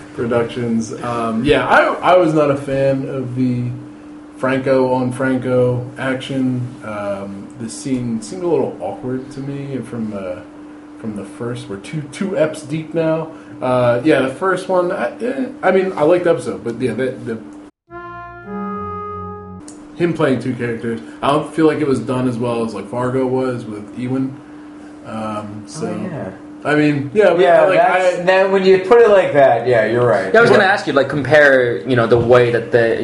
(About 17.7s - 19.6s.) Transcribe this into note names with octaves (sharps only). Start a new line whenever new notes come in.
A#1 F4
G3 G#4
F#2
F#2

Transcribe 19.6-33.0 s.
him playing two characters. I don't feel like it was done as well as like Fargo was with Ewan. Um, so I mean, yeah, but Oh, Yeah, like I, now when you put it like that, yeah, you're right. Yeah, I was going to ask you, like, compare, you know, the way that the,